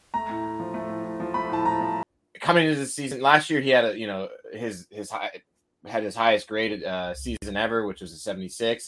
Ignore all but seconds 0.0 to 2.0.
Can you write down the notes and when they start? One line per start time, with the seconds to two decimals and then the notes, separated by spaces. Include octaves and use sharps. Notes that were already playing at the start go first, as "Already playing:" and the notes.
0.14 A3 A#5
0.29 A2
0.44 A2
0.60 F3
0.74 A3
0.89 A2
1.04 A2
1.20 F3
1.34 A3 B5
1.49 A2 A5
1.65 A2 A#5
1.81 F3